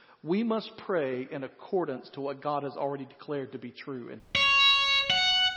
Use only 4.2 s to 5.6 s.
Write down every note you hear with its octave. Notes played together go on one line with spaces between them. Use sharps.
C#5
F#5